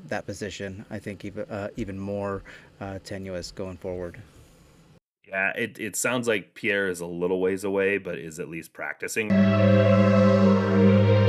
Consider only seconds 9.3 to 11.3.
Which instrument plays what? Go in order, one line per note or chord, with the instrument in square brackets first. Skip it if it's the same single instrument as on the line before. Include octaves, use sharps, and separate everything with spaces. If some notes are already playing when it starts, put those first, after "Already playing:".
Already playing: [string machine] G#2 G3 C#5 E5
C5
G#2 G3 A#4
C5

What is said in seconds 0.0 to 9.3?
that position, I think, even uh, even more uh, tenuous going forward. Yeah, it, it sounds like Pierre is a little ways away, but is at least practicing